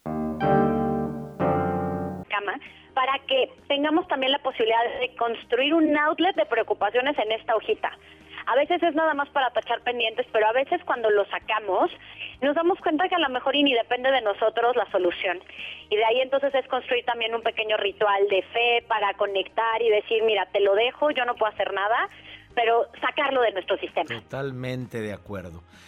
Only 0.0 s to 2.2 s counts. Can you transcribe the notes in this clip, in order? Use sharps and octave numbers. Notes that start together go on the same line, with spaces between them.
D#2
D#2 D3 G3 G5
F#2 D3 F3 C4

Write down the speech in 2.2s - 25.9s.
cama para que tengamos también la posibilidad de construir un outlet de preocupaciones en esta hojita. A veces es nada más para tachar pendientes, pero a veces cuando lo sacamos nos damos cuenta que a lo mejor y ni depende de nosotros la solución. Y de ahí entonces es construir también un pequeño ritual de fe para conectar y decir, mira, te lo dejo, yo no puedo hacer nada, pero sacarlo de nuestro sistema. Totalmente de acuerdo.